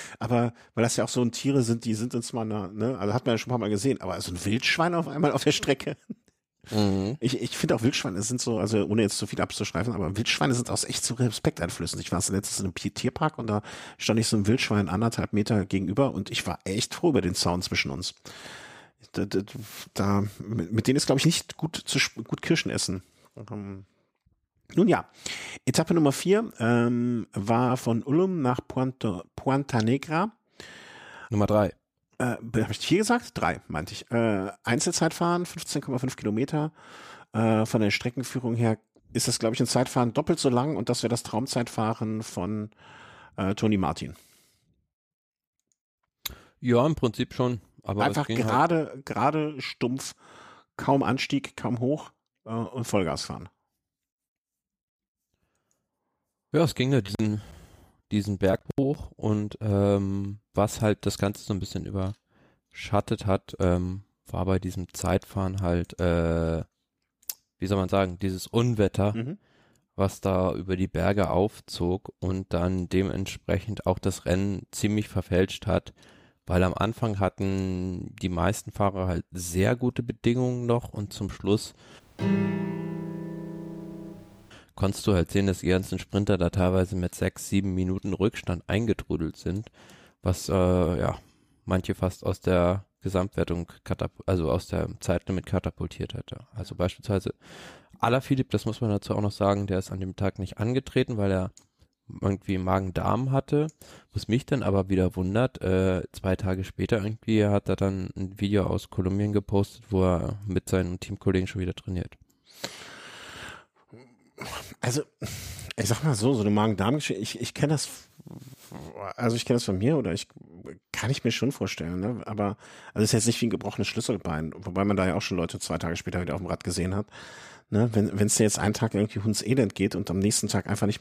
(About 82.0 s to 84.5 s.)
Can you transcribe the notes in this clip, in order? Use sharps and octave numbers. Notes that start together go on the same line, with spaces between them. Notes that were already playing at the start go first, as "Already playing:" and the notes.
G#2 E3 G3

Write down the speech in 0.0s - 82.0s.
Aber weil das ja auch so ein Tiere sind, die sind uns mal, ne, also hat man ja schon ein paar Mal gesehen, aber so ein Wildschwein auf einmal auf der Strecke. Mhm. Ich, ich finde auch Wildschweine sind so, also ohne jetzt zu viel abzuschreifen, aber Wildschweine sind auch echt so respekteinflößend. Ich war letztens in einem Tierpark und da stand ich so einem Wildschwein anderthalb Meter gegenüber und ich war echt froh über den Zaun zwischen uns. Da, da, da mit denen ist, glaube ich, nicht gut zu gut Kirschen essen. Nun ja, Etappe Nummer vier ähm, war von Ulm nach Puanto, Puanta Negra. Nummer drei. Äh, Habe ich vier gesagt? Drei, meinte ich. Äh, Einzelzeitfahren, 15,5 Kilometer. Äh, von der Streckenführung her ist das, glaube ich, ein Zeitfahren doppelt so lang und das wäre das Traumzeitfahren von äh, Tony Martin. Ja, im Prinzip schon. Aber Einfach halt gerade, halt gerade stumpf, kaum Anstieg, kaum hoch äh, und Vollgas fahren. Ja, es ging ja diesen, diesen Berg hoch und ähm, was halt das Ganze so ein bisschen überschattet hat, ähm, war bei diesem Zeitfahren halt, äh, wie soll man sagen, dieses Unwetter, mhm. was da über die Berge aufzog und dann dementsprechend auch das Rennen ziemlich verfälscht hat, weil am Anfang hatten die meisten Fahrer halt sehr gute Bedingungen noch und zum Schluss